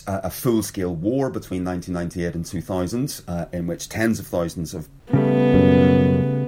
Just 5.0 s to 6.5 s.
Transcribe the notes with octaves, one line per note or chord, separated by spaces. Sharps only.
C#3 G3 A3 B3
F#2 B2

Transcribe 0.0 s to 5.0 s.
a, a full-scale war between 1998 and 2000, uh, in which tens of thousands of